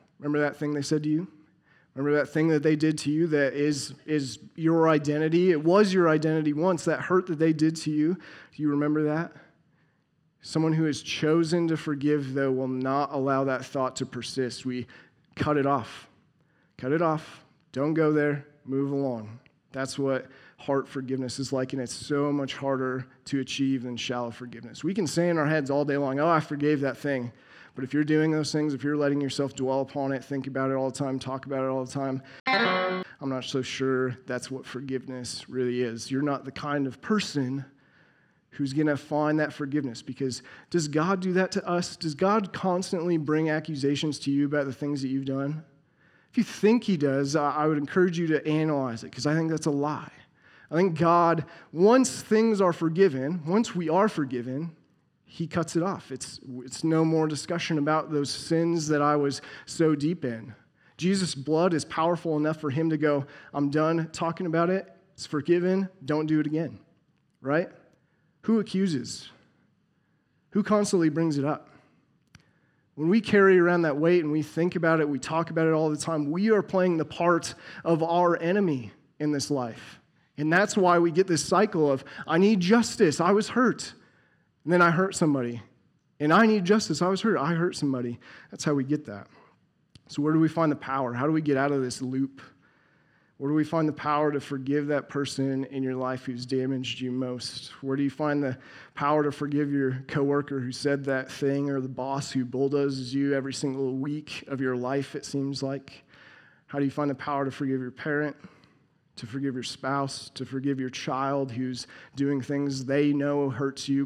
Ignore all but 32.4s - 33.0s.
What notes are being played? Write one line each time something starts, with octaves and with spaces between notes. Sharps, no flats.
C4
G3
A#3
F#3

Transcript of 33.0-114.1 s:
I'm not so sure that's what forgiveness really is. You're not the kind of person who's going to find that forgiveness because does God do that to us? Does God constantly bring accusations to you about the things that you've done? If you think He does, I would encourage you to analyze it because I think that's a lie. I think God, once things are forgiven, once we are forgiven, he cuts it off. It's, it's no more discussion about those sins that I was so deep in. Jesus' blood is powerful enough for him to go, I'm done talking about it. It's forgiven. Don't do it again. Right? Who accuses? Who constantly brings it up? When we carry around that weight and we think about it, we talk about it all the time, we are playing the part of our enemy in this life. And that's why we get this cycle of, I need justice, I was hurt. And then I hurt somebody. And I need justice, I was hurt, I hurt somebody. That's how we get that. So, where do we find the power? How do we get out of this loop? Where do we find the power to forgive that person in your life who's damaged you most? Where do you find the power to forgive your coworker who said that thing or the boss who bulldozes you every single week of your life, it seems like? How do you find the power to forgive your parent? To forgive your spouse, to forgive your child who's doing things they know hurts you,